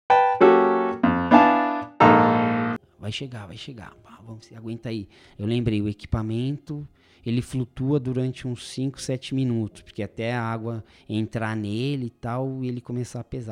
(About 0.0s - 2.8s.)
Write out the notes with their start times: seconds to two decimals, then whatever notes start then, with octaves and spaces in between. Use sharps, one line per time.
0.10 B4 G5 A5
0.40 F#3 A#3 C#4 F#4 G4 A4
1.03 F2
1.31 B3 D4 E4 F5 G#5 A5
2.00 A#1 G#2 A#3 D#4 A4 A#5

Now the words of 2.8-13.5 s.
Vai chegar, vai chegar. Pá, vamos, aguenta aí. Eu lembrei, o equipamento, ele flutua durante uns 5, 7 minutos, porque até a água entrar nele e tal, e ele começar a pesar.